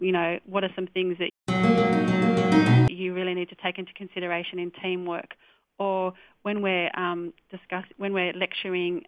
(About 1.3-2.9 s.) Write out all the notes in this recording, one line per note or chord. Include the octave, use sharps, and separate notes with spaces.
F#3
A#3
F#3
D#4
F#3
A#3
F#3
D#4
B2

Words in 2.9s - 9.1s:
you really need to take into consideration in teamwork or when we're um, discuss when we're lecturing,